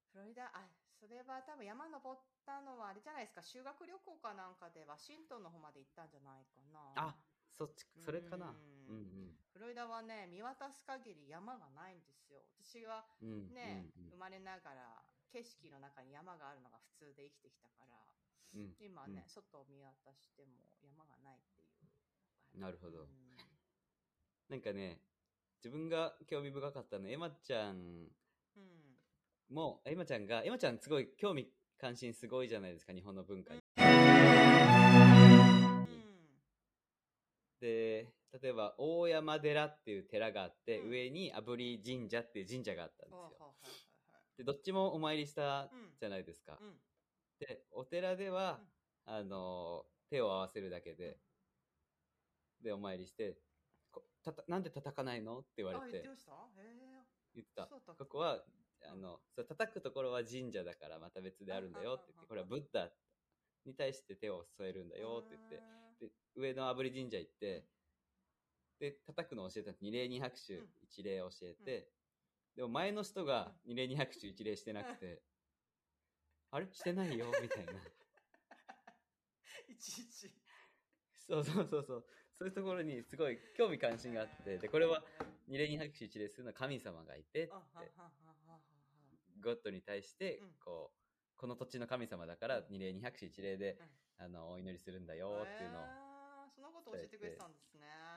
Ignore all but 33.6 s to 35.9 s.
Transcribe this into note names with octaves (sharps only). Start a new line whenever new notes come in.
C#3 E3 B3 F#5
F#5
B2 F#3 B3 A5
B5